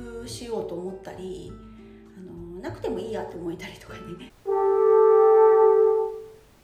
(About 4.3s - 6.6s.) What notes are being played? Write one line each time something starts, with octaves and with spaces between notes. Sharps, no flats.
G4 A4